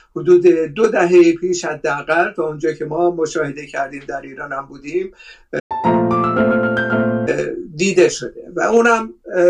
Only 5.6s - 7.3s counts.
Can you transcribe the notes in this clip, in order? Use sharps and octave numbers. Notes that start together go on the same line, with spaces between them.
A5
A#2 F3 A3 A#5
D6
E6
A#2 A3 C4 F6
F6
F6
G6
A#2 A3 C4 F6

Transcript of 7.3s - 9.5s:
دیده شده. و اونم